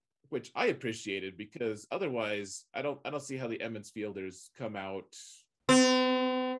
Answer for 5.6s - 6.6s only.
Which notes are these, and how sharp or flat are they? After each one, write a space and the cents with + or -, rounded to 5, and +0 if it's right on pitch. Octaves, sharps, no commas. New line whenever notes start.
C4 -45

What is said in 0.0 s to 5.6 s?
which I appreciated because otherwise I don't, I don't see how the Emond's Fielders come out